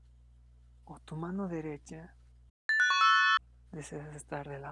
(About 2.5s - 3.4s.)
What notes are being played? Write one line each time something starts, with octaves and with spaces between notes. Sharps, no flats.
A6
F#6
C#6
E6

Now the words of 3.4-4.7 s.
deseas estar de la